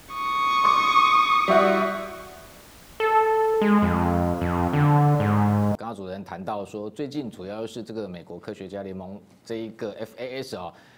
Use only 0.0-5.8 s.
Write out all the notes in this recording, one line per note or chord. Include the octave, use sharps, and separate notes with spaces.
C#6 D#6
C6 D6
G3 E4 F#4
A4
G#3
F2
F2
D3
G#2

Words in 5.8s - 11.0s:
刚刚主持人谈到说，最近主要是这个美国科学家联盟这一个 FAS 啊。